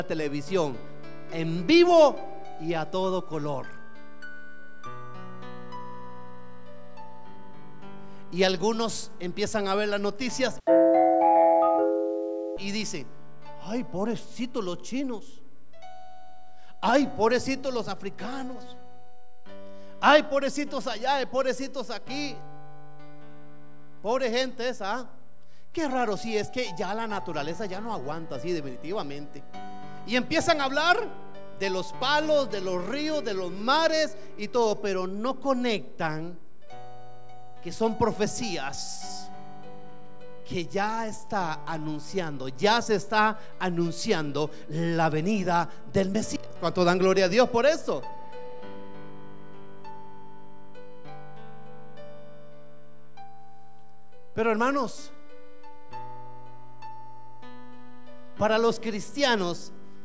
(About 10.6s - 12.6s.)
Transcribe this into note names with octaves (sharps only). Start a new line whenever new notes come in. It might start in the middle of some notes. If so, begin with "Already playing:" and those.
E4 C5 E5
F#5
G#5
E5
D#6
E4 G#4 C5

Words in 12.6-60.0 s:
y dicen, ay, pobrecitos los chinos, ay, pobrecitos los africanos, ay, pobrecitos allá, pobrecitos aquí, pobre gente esa. Qué raro, si es que ya la naturaleza ya no aguanta así definitivamente. Y empiezan a hablar de los palos, de los ríos, de los mares y todo, pero no conectan que son profecías que ya está anunciando, ya se está anunciando la venida del Mesías. ¿Cuánto dan gloria a Dios por eso? Pero hermanos, para los cristianos